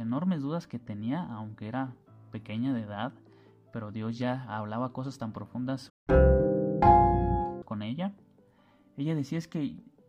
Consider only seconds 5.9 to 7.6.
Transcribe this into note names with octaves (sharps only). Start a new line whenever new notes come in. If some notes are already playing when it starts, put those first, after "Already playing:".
C2 G2 C3 F3
D#3
A#1 F#2 B2 F4 G#5